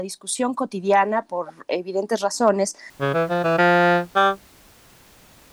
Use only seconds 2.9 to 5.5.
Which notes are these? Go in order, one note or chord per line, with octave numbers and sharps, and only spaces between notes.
C#3
E3
F3
E3
F3
G3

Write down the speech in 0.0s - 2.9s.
discusión cotidiana por evidentes razones,